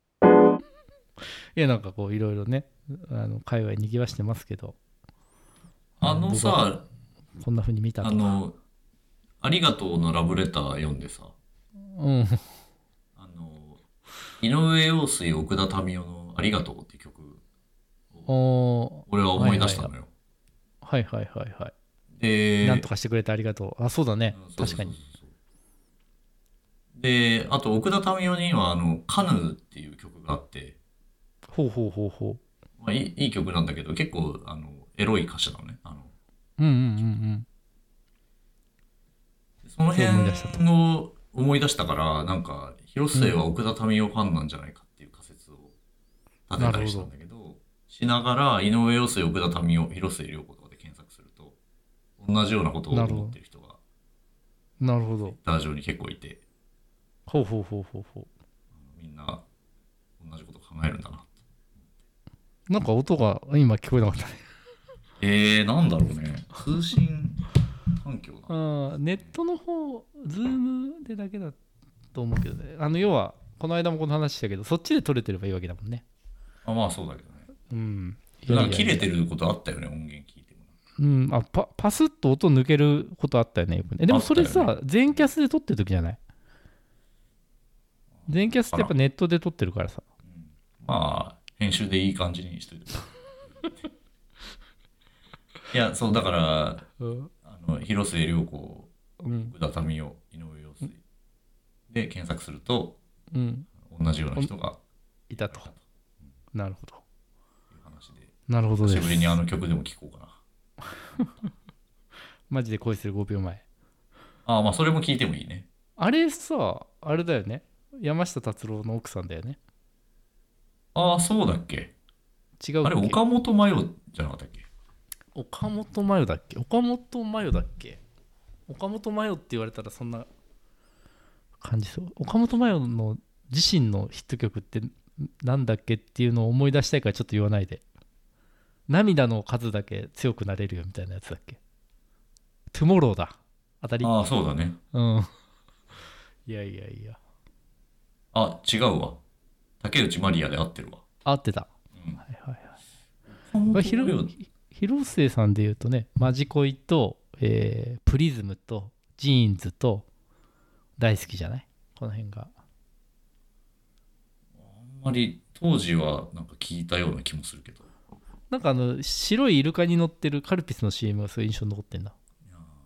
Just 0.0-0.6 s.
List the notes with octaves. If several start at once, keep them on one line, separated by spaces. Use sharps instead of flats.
F3 G#3 B3 D4